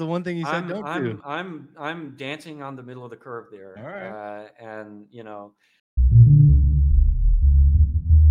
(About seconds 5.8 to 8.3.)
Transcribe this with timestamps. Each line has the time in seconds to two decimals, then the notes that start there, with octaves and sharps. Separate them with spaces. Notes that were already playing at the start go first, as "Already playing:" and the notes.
5.97 B1
6.11 A#2
6.26 D3
6.49 C#2
6.64 C#2
6.91 E1
7.07 D#1
7.42 C#2
7.75 E2
8.10 D#2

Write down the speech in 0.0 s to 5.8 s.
the one thing he said. I'm, don't I'm, do. I'm I'm dancing on the middle of the curve there. All right. Uh, and you know,